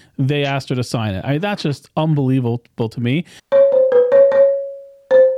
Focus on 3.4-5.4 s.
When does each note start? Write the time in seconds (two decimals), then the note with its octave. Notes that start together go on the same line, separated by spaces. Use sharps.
3.52 C#5
3.72 C5
3.92 B4
4.12 C#5
4.32 C#5
5.11 C5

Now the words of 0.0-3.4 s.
they asked her to sign it. I mean, that's just unbelievable to me.